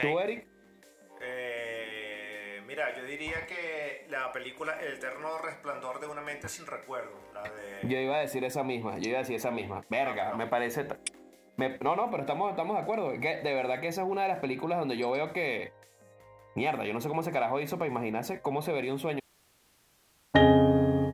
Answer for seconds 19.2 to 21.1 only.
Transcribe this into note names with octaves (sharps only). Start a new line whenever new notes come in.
F2 C#3 D#5 G#5 A#6 G7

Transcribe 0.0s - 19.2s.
¿Tú, Eric? Eh, mira, yo diría que la película El eterno resplandor de una mente sin recuerdo, la de... Yo iba a decir esa misma, yo iba a decir esa misma. Verga, me parece... me- no, no, pero estamos, estamos de acuerdo. Que de verdad que esa es una de las películas donde yo veo que... Mierda, yo no sé cómo ese carajo hizo para imaginarse cómo se vería un sueño